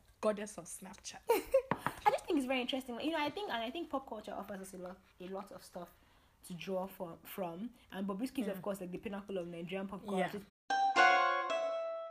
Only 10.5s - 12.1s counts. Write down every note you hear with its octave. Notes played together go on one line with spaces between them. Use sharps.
G5
F4 C5 C#5 F#5
E5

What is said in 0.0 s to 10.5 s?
Goddess of Snapchat. I just think it's very interesting. You know, I think and I think pop culture offers us a lot, a lot of stuff to draw from. From and Bobrisky is of course like the pinnacle of Nigerian pop culture.